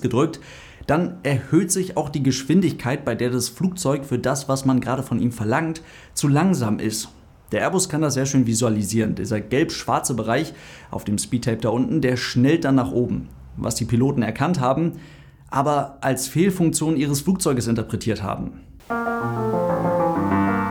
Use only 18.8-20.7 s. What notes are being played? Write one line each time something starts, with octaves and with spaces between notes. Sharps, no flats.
A#3
A#3
A#2
A3
F3
A1
F3
E3
G2
G2
A#3